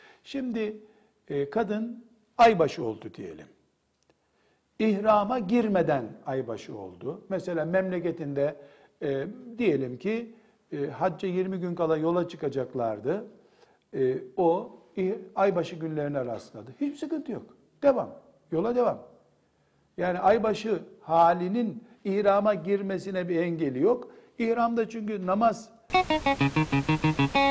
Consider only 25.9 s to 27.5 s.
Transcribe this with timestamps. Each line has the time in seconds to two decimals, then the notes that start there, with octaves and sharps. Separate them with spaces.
25.94 F#4
26.10 D#4
26.26 C#4
26.41 C#3
26.56 D#3
26.73 C#3
26.89 D#3
27.04 D#3
27.19 C#3
27.35 C#4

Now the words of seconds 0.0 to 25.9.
Şimdi e, kadın aybaşı oldu diyelim. İhrama girmeden aybaşı oldu. Mesela memleketinde e, diyelim ki e, hacca 20 gün kala yola çıkacaklardı. E, o aybaşı günlerine rastladı. Hiçbir sıkıntı yok. Devam. Yola devam. Yani aybaşı halinin ihrama girmesine bir engeli yok. İhramda çünkü namaz